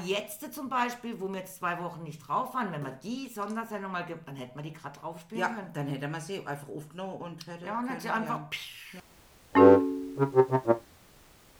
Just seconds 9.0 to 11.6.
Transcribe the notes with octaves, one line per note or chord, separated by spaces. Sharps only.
G2 C#4 F#4 A4
C#3
C3
C3
A#2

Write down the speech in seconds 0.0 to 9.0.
jetzt zum Beispiel, wo wir jetzt zwei Wochen nicht drauf waren, wenn man die Sondersendung mal gibt, dann hätten wir die gerade drauf spielen ja, können. dann hätte man sie einfach aufgenommen und hätte. Ja, und hätte sie einfach, Ja.